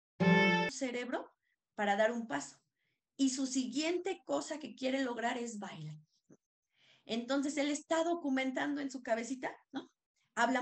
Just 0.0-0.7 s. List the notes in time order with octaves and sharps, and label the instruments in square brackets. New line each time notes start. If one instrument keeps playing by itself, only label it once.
[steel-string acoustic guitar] F3 G3 [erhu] A4